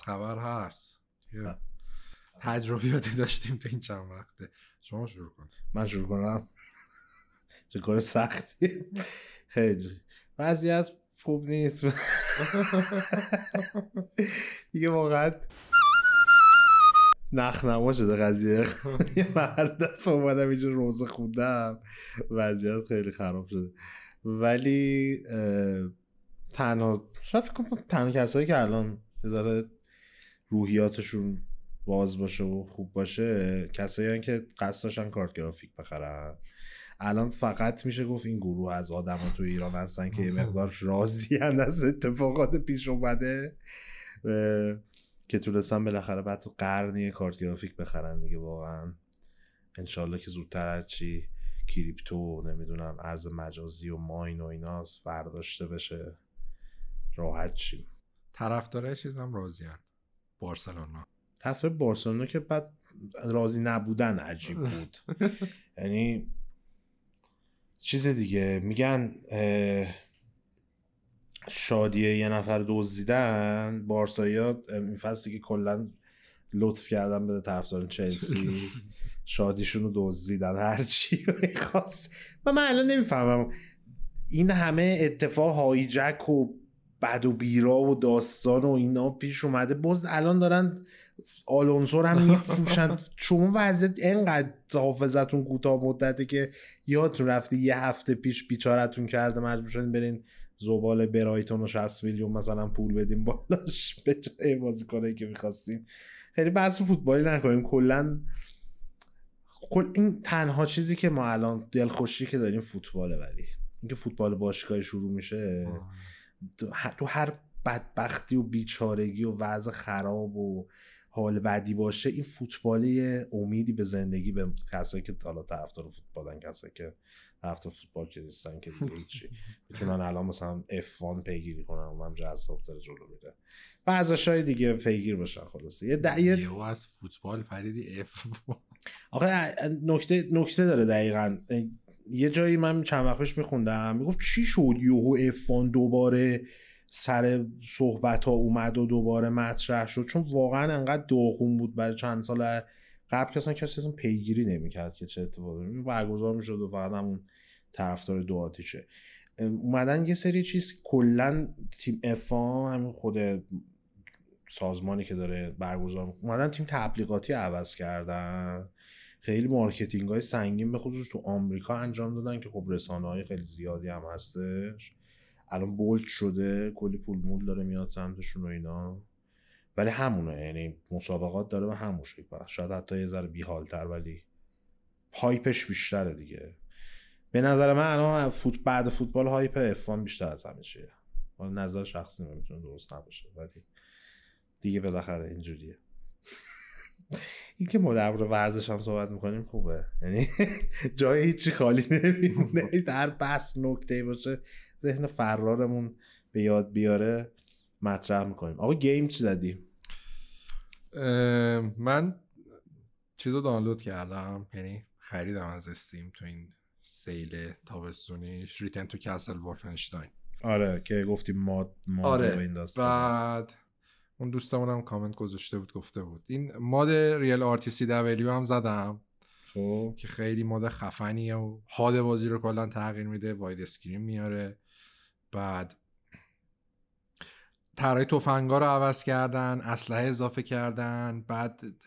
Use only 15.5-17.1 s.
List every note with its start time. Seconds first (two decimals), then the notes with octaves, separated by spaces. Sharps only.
15.73 F6
15.82 D6
15.93 F6
16.03 F#6
16.12 F6
16.27 F6
16.40 E6
16.54 F6
16.68 E6
16.80 D#6
16.94 D#6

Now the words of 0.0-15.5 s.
خبر هست. تجربیاتی داشتیم تو این چند وقته. شما شروع کن. من شروع کنم؟ چه کار سختی. خیلی. بعضی از خوب نیست. دیگه واقعا